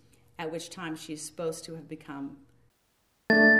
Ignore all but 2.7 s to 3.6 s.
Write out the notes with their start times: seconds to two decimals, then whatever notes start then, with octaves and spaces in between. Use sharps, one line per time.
3.30 A3 D4 A6